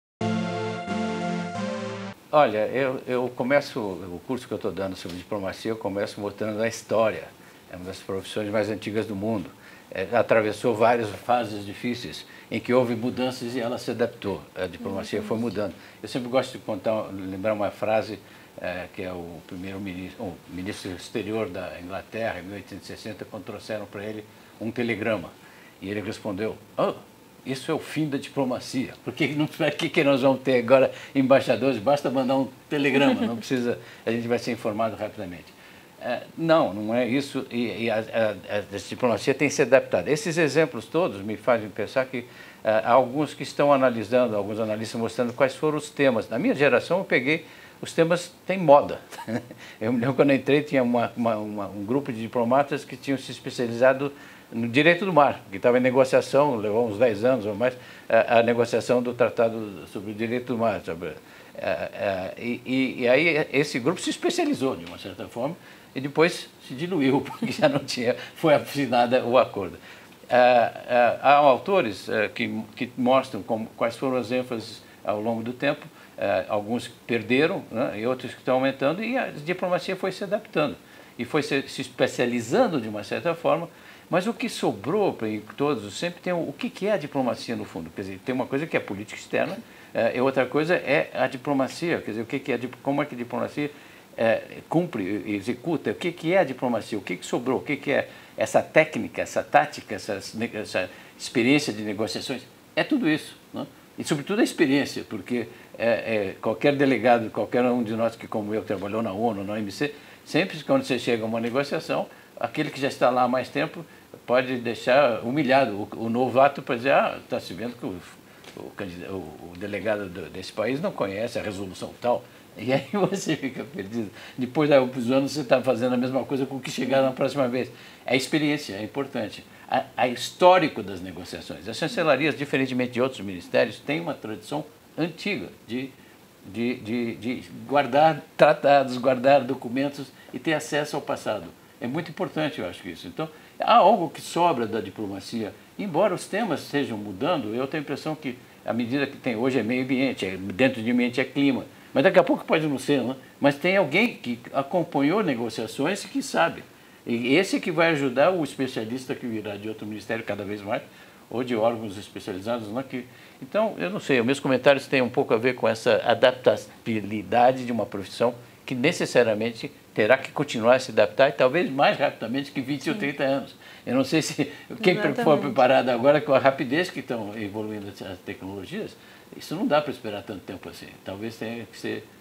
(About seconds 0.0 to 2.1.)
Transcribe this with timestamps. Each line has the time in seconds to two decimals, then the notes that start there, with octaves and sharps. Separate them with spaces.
0.21 A2 F3 A3 F5
0.87 G2 F3 A3 F5
1.21 F5
1.55 A2 G3 C5